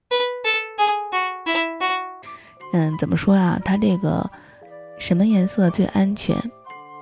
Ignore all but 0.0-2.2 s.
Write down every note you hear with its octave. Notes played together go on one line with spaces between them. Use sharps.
B4
A4
G#4
F#4
E4
F#4